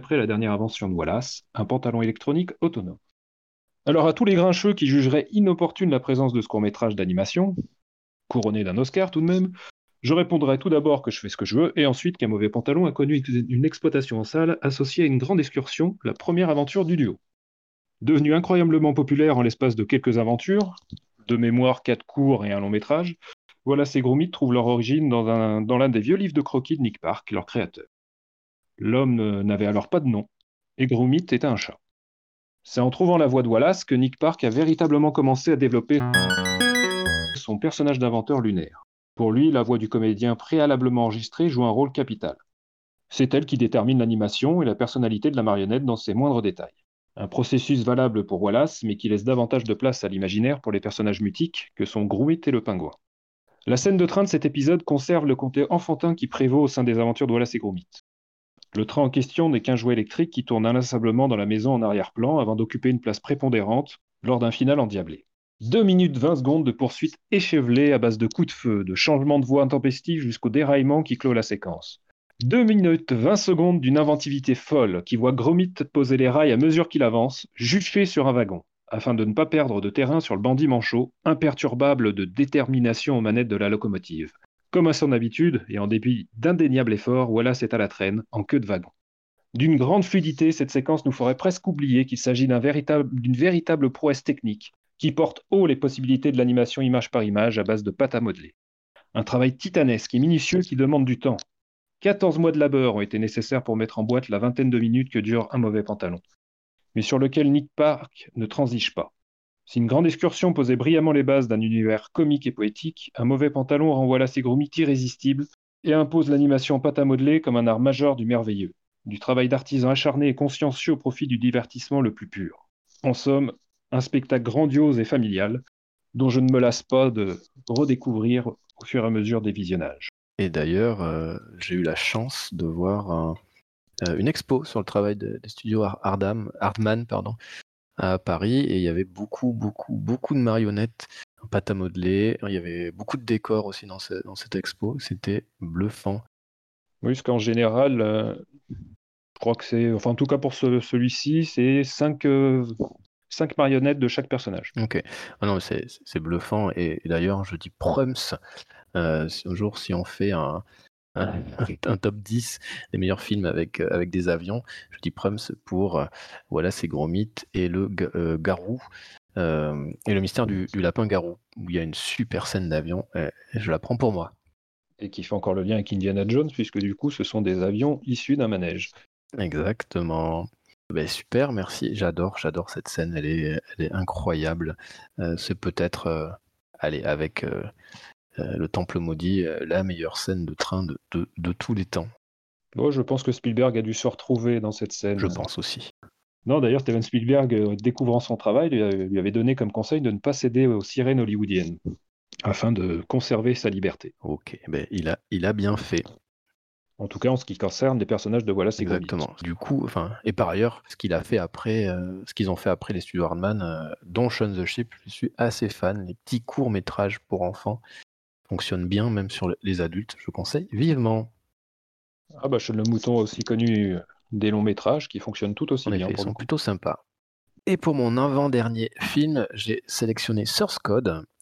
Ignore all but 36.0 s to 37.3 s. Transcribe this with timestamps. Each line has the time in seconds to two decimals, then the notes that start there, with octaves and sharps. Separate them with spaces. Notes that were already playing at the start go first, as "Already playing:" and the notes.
Already playing: B2
36.14 F#2 G#6
36.30 F#6
36.37 F#2
36.45 B6
36.60 B3 G#6
36.75 B6
36.83 F#3
36.91 G#6
37.06 E2 G#6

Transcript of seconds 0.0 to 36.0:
près à la dernière invention de Wallace, un pantalon électronique autonome. Alors à tous les grincheux qui jugeraient inopportune la présence de ce court-métrage d'animation, couronné d'un Oscar tout de même, je répondrai tout d'abord que je fais ce que je veux, et ensuite qu'un mauvais pantalon a connu une exploitation en salle associée à une grande excursion, la première aventure du duo. Devenu incroyablement populaire en l'espace de quelques aventures, de mémoire, quatre courts et un long métrage, voilà ces gros trouvent leur origine dans l'un des vieux livres de croquis de Nick Park, leur créateur. L'homme n'avait alors pas de nom, et Gromit était un chat. C'est en trouvant la voix de Wallace que Nick Park a véritablement commencé à développer